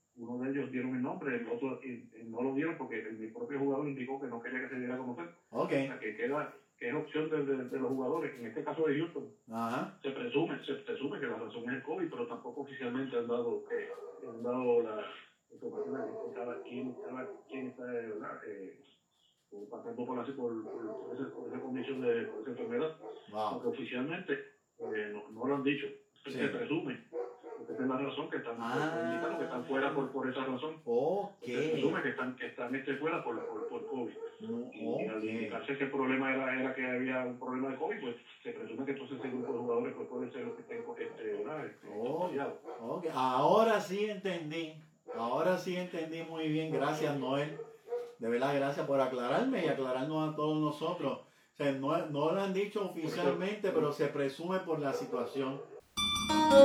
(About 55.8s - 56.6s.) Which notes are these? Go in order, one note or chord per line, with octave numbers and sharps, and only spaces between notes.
D6
D6
D#4
C#4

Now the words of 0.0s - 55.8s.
Uno de ellos dieron el nombre, el otro y- y no lo dieron porque el, mi propio jugador indicó que no quería que se diera a conocer. Ok, O sea, que, queda, que es opción de, de- de los jugadores. En este caso de Houston, ajá. se presume, se presume que la razón es el COVID, pero tampoco oficialmente han dado, eh, han dado la información de cada quien está ¿verdad? Eh, pasando por, así, por, por, por esa, por esa condición de por esa enfermedad, Wow. porque oficialmente eh, no, no lo han dicho, Sí. se presume, porque es la razón que están Ah. que están fuera por, por esa razón. Ok. Se presume que están, que están este, fuera por, por, por COVID. Y al Ok. indicarse que el problema era, era que había un problema de COVID, pues se presume que entonces ese grupo de jugadores pues, puede ser los que estén este, ¿verdad? Este, Oh. contagiados. Ok, ahora sí entendí. Ahora sí entendí muy bien. Gracias, Noel. De verdad, gracias por aclararme y aclararnos a todos nosotros. O sea, no, no lo han dicho oficialmente, pero se presume por la situación